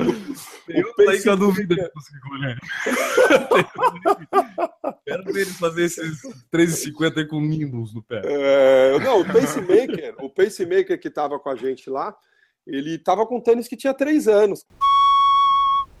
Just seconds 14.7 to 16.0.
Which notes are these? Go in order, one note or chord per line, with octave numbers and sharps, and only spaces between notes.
C#6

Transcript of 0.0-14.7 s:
Um aí que eu duvido? Quero ver ele fazer esses 3,50 aí com Nimbus no pé. É, não, o pacemaker, o pacemaker que estava com a gente lá, ele estava com tênis que tinha três anos.